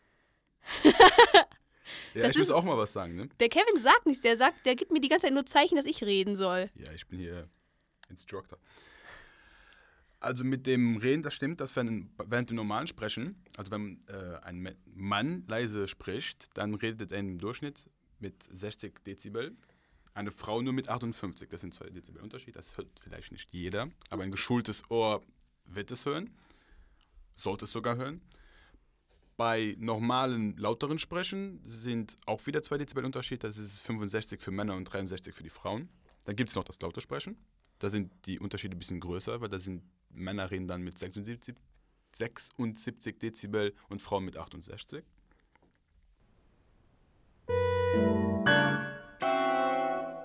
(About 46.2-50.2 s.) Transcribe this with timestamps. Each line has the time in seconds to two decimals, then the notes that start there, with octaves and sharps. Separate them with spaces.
47.49 F#2 A#4 B4
47.94 G3 A3 E4
48.46 C#3 D4 A#4 F5 C#6 D6 F#6 G#6
49.22 E3 C4 C#4 F#4 C5 E5 G5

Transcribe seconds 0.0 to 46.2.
Ja, Das ich muss auch mal was sagen, ne? Der Kevin sagt nichts, der sagt, der gibt mir die ganze Zeit nur Zeichen, dass ich reden soll. Ja, ich bin hier Instructor. Also mit dem Reden, das stimmt, dass wenn, während dem normalen Sprechen, also wenn äh, ein Mann leise spricht, dann redet er im Durchschnitt mit 60 Dezibel. Eine Frau nur mit 58. Das sind zwei Dezibel Unterschied. Das hört vielleicht nicht jeder, aber ein geschultes Ohr wird es hören. Sollte es sogar hören. Bei normalen, lauteren Sprechen sind auch wieder zwei Dezibel Unterschied. Das ist 65 für Männer und 63 für die Frauen. Dann gibt es noch das laute Sprechen. Da sind die Unterschiede ein bisschen größer, weil da sind Männer reden dann mit 76, 76 Dezibel und Frauen mit 68.